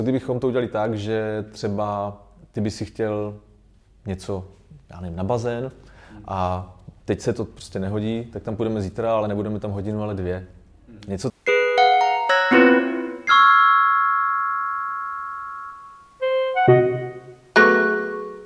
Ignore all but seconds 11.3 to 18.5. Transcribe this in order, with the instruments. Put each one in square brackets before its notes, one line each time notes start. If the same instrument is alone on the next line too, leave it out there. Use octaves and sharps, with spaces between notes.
[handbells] G#4 B4 C7
F5 F#5
A#5
C#5 E6 F#6 G#6 A#6
B3 C4 E4 F4 B4
[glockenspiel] C#6 E6 F6 G#6 C7
[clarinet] C5
F#5
[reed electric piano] C3 F#4 [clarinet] D#5
[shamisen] F#3 A3 B3 [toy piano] G#4 B4 C#6 [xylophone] F#6 A#6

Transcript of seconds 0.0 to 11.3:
kdybychom to udělali tak, že třeba ty by si chtěl něco, já nevím, na bazén a teď se to prostě nehodí, tak tam půjdeme zítra, ale nebudeme tam hodinu, ale dvě. Něco